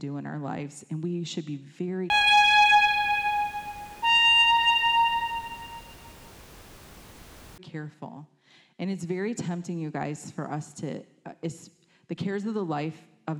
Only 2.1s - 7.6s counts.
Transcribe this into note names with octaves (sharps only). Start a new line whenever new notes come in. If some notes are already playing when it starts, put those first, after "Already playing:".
Already playing: G#5
A#5